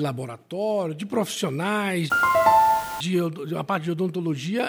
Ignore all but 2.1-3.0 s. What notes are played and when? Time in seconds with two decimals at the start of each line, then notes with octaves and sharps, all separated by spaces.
2.12 F6
2.23 C6
2.35 E5
2.46 A5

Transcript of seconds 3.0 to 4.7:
de, a parte de odontologia,